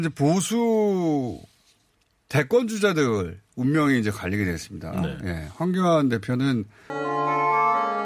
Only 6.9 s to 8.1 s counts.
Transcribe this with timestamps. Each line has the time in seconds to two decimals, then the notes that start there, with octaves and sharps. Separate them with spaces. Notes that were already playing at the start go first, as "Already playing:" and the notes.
Already playing: D3 C#4
7.04 F4
7.27 A4
7.50 A#3
7.73 G#3 C#4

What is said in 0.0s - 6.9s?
이제 보수 대권 주자들 운명이 이제 갈리게 됐습니다. 네. 예. 황교안 대표는